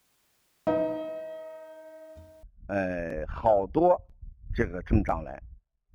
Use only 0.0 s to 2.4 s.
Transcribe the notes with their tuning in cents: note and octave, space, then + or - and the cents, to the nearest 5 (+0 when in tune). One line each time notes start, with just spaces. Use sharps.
D#4 +0 B4 +0 D#5 +35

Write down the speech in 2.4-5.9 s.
呃，好多这个症状来。